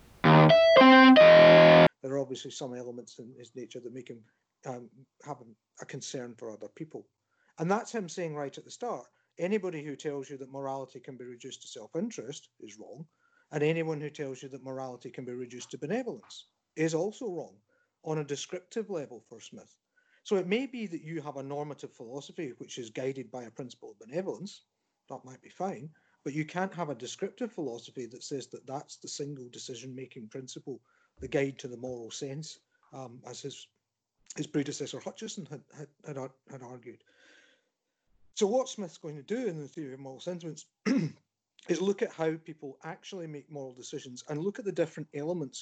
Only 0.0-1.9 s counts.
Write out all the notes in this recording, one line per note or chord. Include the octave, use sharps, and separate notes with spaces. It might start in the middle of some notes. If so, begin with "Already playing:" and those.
D#2
E5
C4 C5
E2 D#5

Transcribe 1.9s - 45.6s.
There are obviously some elements in his nature that make him um, have a concern for other people. And that's him saying right at the start anybody who tells you that morality can be reduced to self interest is wrong. And anyone who tells you that morality can be reduced to benevolence is also wrong on a descriptive level for Smith. So it may be that you have a normative philosophy which is guided by a principle of benevolence. That might be fine. But you can't have a descriptive philosophy that says that that's the single decision making principle, the guide to the moral sense, um, as his, his predecessor Hutcheson had, had, had, had argued. So, what Smith's going to do in the theory of moral sentiments is look at how people actually make moral decisions and look at the different elements